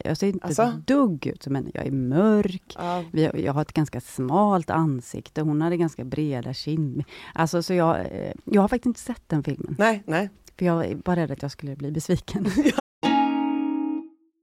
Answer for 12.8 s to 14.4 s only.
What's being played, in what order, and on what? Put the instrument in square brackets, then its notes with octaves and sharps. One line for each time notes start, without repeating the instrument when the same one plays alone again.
[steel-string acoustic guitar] A#3 C#4 D#4 G#5 A#5